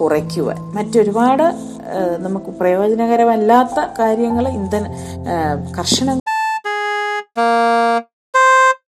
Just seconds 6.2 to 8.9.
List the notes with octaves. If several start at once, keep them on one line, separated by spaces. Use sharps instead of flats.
A5
G#4
A#3
C5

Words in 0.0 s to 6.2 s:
കുറയ്ക്കുവാൻ മറ്റൊരുപാട് നമുക്ക് പ്രയോജനകരമല്ലാത്ത കാര്യങ്ങൾ ഇന്ധന കർഷണം